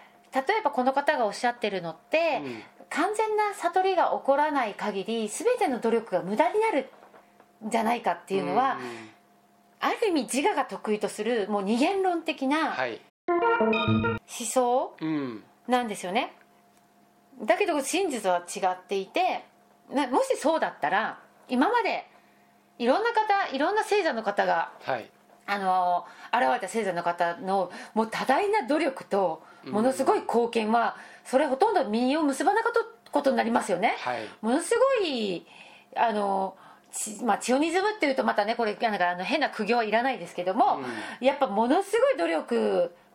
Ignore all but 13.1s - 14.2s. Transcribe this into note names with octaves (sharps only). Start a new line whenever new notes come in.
F4
A#4
A3
D#6
A2
A#4